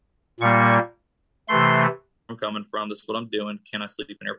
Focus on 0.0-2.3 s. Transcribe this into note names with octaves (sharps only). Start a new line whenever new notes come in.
A#2 G3 A#3 C#6
C3 E3 A3 C6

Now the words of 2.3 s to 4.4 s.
I'm coming from. This is what I'm doing. Can I sleep in your